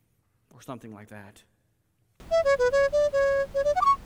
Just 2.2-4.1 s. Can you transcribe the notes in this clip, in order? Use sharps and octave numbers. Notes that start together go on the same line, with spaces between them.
E5
C#5
B4
C#5
D5
C#5
C#5
D5
F#5
D6
C#6